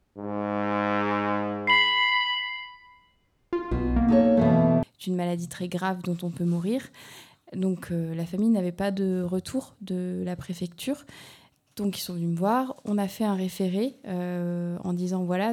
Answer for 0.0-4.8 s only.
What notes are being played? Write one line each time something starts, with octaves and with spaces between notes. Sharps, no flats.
G#2
B5 C7 F#7
F4
B1 B2
A#3
D#4 A4 C#5
B2 E3 A3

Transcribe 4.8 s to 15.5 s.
une maladie très grave dont on peut mourir. Donc la famille n'avait pas de retour de la préfecture. Donc ils sont venus me voir, on a fait un référé euh, en disant voilà,